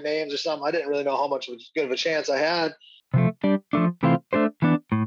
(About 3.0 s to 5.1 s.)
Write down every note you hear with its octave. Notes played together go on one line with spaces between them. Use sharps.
C3 F3 A3
G3 D4 G4 D5
F3 A3 D4
C3 E3 A3 C4 F4
A3 D4 G4 C5
E3 B3 D4
A2